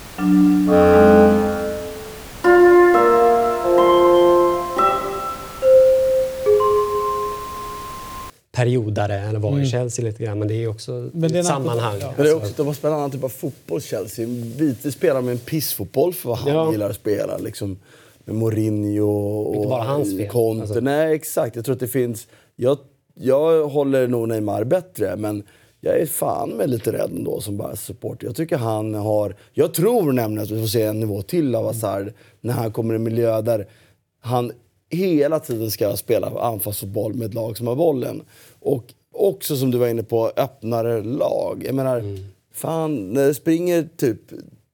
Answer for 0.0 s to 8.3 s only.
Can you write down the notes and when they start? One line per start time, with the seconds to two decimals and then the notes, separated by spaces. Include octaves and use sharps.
0.18 F#3 D4 F6
0.67 F2 F5 C#6 D#6
0.93 G#3 D#4
2.44 F4
2.94 A#3 E5
3.64 F3
3.78 C6
4.76 G4 E5
5.62 C5
6.46 G#4
6.60 C6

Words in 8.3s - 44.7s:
periodare, eller var i Chelsea lite grann, men det är ju också Mm. det är ett en sammanhang. ja. Men det är Alltså, också, de har spelat en annan typ av fotboll, Chelsea. Vite spelar med en pissfotboll för vad han Ja. gillar att spela. Liksom, med Mourinho och Inte bara hans fel. Conte. Alltså- Nej, exakt. Jag tror att det finns... Jag, jag håller nog Neymar bättre, men jag är fan med lite rädd ändå som bara supporter. Jag tycker han har... Jag tror nämligen att vi får se en nivå till av Hazard när han kommer i en miljö där han hela tiden ska spela anfallsfotboll med ett lag som har bollen. Och också som du var inne på, öppnare lag. Jag menar, fan, när det springer typ